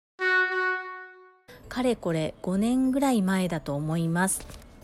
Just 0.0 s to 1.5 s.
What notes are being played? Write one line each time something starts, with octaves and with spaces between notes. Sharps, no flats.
F#4
F#4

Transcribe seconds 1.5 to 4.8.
かれこれ5年ぐらい前だと思います。